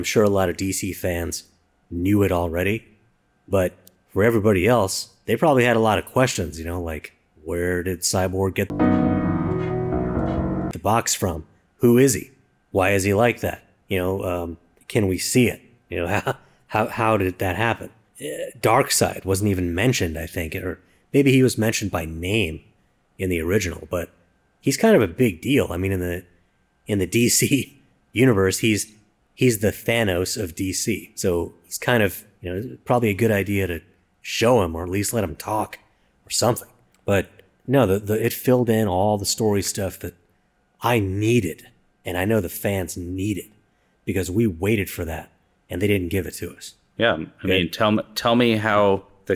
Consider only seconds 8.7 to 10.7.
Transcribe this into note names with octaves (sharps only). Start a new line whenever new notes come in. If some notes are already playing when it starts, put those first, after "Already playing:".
Already playing: G1
F#2 B3 D#4
G1
E3
B2
B2
B1
F#1
F#1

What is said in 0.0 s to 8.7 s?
sure a lot of DC fans knew it already, but for everybody else, they probably had a lot of questions, you know, like where did Cyborg get